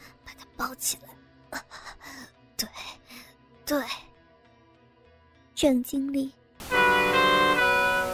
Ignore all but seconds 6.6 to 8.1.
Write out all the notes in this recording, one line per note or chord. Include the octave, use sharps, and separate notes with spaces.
G2 D3 F#3 B4
C5
B2 F#3 B4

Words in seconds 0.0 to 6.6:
把它包起来。对，对，郑经理。